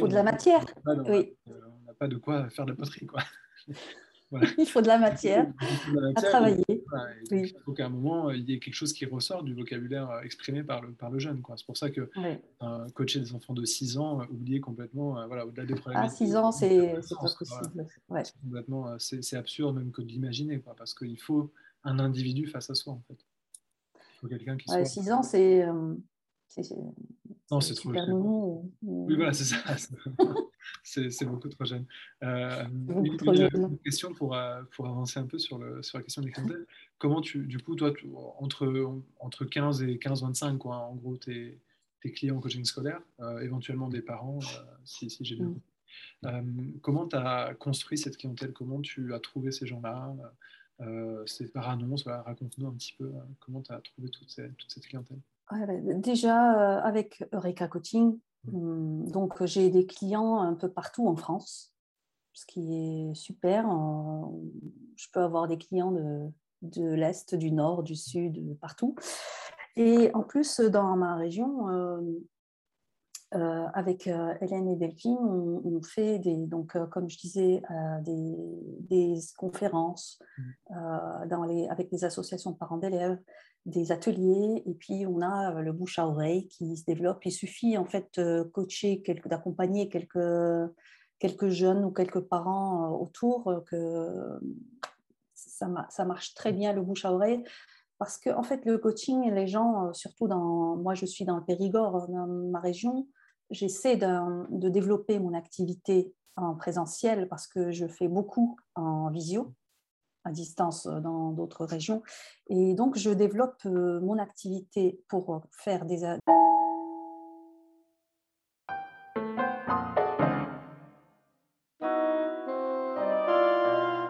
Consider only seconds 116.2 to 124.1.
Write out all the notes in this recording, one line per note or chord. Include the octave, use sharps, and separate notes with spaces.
E4 E5 G#5 A5
G5
A3
B3 C5 G5
F2 A#2 F#5 C6 D#6
F#4 G#4 A4 D5 D#5
C#2 D3 E3 C4 C5 D#5
B3 D#4 E4 F#4
C4
G3 D#4 D5 D#5
E4 F4 C6
B2